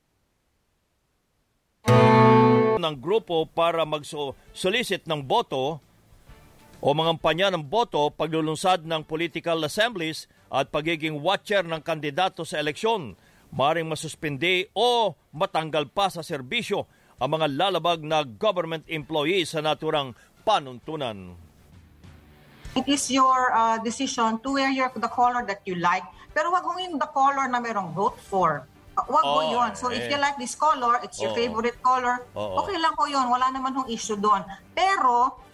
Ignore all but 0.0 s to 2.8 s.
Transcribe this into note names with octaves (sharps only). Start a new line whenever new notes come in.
B2 A3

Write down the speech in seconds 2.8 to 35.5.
ng grupo para mag-solicit ng boto o mga panya ng boto, paglulunsad ng political assemblies at pagiging watcher ng kandidato sa eleksyon. Maring masuspindi o matanggal pa sa serbisyo ang mga lalabag na government employees sa naturang panuntunan. It is your uh, decision to wear your the color that you like. Pero wag mong yung the color na merong vote for. Uh, wag mo Oh, yun. So eh. if you like this color, it's your Oo. favorite color, Oo. okay lang po yun. Wala naman hong issue doon. Pero